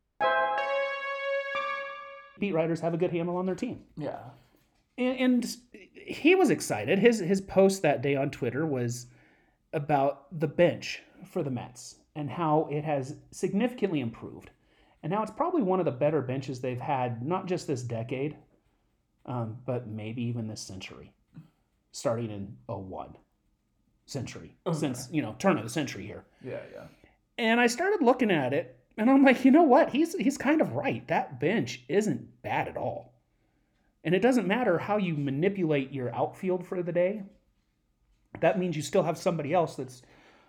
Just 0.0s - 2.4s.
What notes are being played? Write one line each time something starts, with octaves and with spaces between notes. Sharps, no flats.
C5 E5 G#5
C#5
D6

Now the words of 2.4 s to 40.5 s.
beat writers have a good handle on their team, Yeah. And, he was excited. His his post that day on Twitter was about the bench for the Mets and how it has significantly improved, and how it's probably one of the better benches they've had, not just this decade, um, but maybe even this century, starting in 01 century, since, you know, turn of the century here. Yeah, yeah. And I started looking at it, and I'm like, you know what? He's he's kind of right. That bench isn't bad at all. And it doesn't matter how you manipulate your outfield for the day. That means you still have somebody else that's